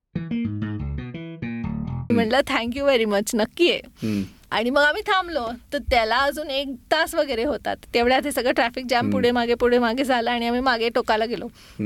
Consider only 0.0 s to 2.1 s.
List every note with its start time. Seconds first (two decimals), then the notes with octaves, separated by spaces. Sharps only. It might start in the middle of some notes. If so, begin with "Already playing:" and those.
0.15 E3
0.31 A#3
0.44 G#2
0.62 G#2
0.79 C#2
0.98 B2
1.14 E3
1.42 A#2
1.63 D1
1.87 E1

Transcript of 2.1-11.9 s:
म्हटलं थँक्यू व्हेरी मच नक्की आहे. आणि मग आम्ही थांबलो तर त्याला अजून एक तास वगैरे होतात तेवढ्यात हे सगळं ट्रॅफिक जॅम. पुढे मागे पुढे मागे झालं आणि आम्ही मागे टोकाला गेलो.